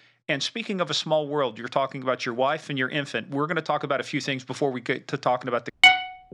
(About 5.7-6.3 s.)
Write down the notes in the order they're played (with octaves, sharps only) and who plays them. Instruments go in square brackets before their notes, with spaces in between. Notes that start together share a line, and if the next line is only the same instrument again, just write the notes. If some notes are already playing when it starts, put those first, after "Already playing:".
[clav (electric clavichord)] F#5